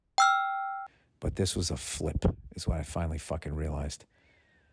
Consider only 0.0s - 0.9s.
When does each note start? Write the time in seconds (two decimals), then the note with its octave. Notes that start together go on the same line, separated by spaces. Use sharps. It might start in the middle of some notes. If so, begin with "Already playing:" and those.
0.18 G5 E6 F6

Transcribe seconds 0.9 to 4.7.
but this was a flip, is what I finally fucking realized.